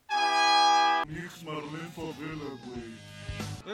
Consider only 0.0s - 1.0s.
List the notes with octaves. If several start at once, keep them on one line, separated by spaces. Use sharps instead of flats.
B3 E4 G4 G#5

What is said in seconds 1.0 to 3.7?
mi ex Marlene Favela, güey.